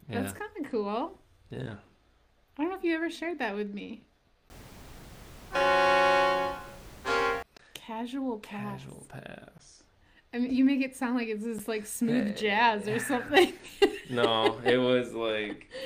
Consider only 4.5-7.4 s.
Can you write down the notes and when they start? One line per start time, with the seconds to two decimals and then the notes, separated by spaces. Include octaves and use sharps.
5.54 F3 C#4 F#4
7.05 C3 A#3 C4 C#4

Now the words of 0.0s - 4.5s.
Yeah, That's kind of cool. yeah. I don't know if you ever shared that with me.